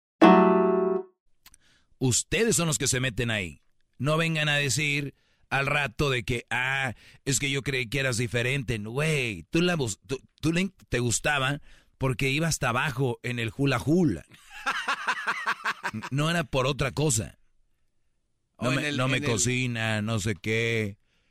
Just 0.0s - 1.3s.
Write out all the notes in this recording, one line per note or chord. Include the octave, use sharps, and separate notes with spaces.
F#3 G3 A3 E4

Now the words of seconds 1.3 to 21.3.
Ustedes son los que se meten ahí. No vengan a decir al rato de que, ah, es que yo creí que eras diferente. Güey, tú, la, tú, te gustaba porque iba hasta abajo en el hula hula. No era por otra cosa. No me, no me cocina, no sé qué.